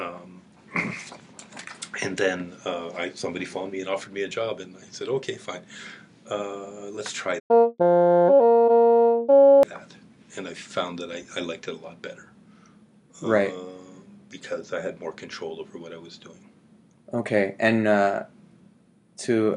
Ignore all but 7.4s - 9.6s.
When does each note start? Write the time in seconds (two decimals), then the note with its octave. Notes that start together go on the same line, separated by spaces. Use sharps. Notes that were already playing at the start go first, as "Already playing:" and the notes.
7.50 A#3
7.80 F3
8.29 C#4
8.40 A#3
8.69 A#3
9.29 C#4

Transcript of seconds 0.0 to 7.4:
Um, and then uh, I, somebody phoned me and offered me a job, and I said, okay, fine, uh, let's try